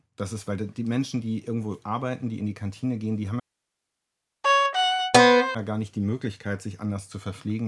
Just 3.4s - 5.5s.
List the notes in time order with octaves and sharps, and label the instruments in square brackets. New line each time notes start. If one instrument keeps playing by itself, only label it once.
[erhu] C#5
F#5
[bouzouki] B3 [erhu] C5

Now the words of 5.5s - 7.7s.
ja gar nicht die Möglichkeit, sich anders zu verpflegen.